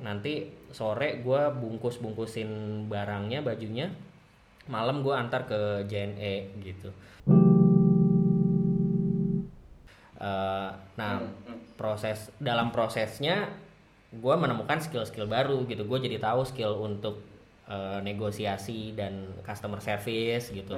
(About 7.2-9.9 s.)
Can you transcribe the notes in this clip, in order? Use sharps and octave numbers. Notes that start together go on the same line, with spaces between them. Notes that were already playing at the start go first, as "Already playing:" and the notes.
C#3 E3 F#3 A3 G4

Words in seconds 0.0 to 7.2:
Nanti sore gue bungkus-bungkusin barangnya, bajunya. Malam gue antar ke JNE gitu.